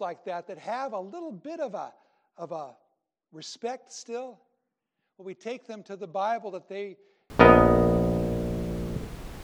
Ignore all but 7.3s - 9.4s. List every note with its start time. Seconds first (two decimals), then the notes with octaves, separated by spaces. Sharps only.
7.39 A#1 B3 A#4 D#5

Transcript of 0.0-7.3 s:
like that that have a little bit of a, of a respect still? Well, we take them to the Bible that they